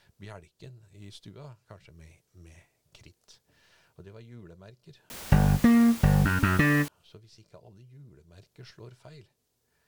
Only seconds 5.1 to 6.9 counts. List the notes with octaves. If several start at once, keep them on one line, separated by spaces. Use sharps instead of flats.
G1
A#3
G1
F#2
F#2
D3